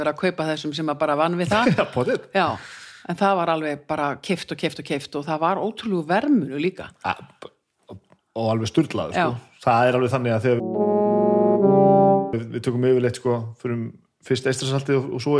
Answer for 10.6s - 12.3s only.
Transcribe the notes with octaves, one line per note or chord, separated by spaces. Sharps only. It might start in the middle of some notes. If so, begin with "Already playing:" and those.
Already playing: A2 F#3
G#3
A#2 F#3
F2 C#3 E3 G3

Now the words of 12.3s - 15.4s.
við, við tökum yfirleitt sko, fyrir fyrst eistrasaltið og, og svo